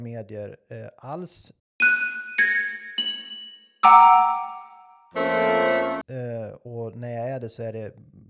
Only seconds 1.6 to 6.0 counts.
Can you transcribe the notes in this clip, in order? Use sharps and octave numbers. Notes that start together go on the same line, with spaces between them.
F#6 D#7
G#6 A#6 C#7
F#7
F#5 G5 A#5 D6 E6
F2 F3 A3 A#3 C#4 C5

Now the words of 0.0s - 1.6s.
medier uh, alls.